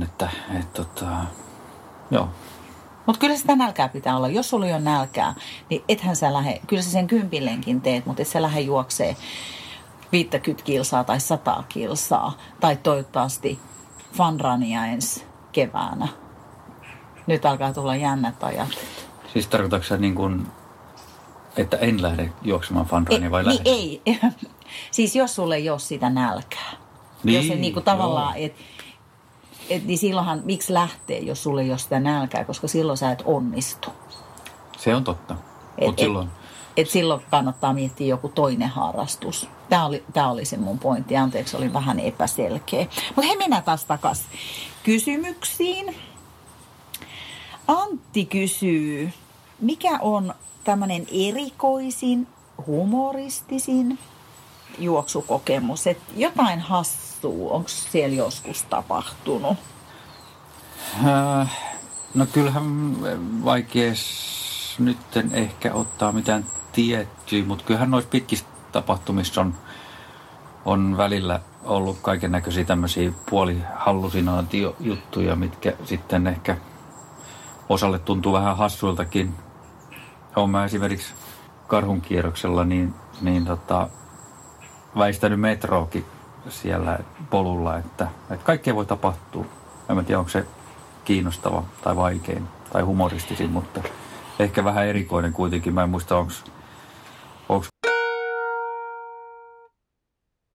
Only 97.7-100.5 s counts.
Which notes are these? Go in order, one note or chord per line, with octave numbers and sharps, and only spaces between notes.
A#4 F#5